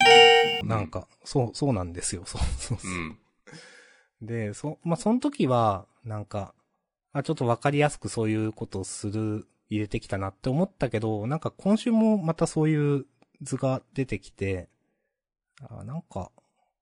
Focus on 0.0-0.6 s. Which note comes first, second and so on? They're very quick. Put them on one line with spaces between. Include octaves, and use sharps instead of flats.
G5 A#4 F#5 A#5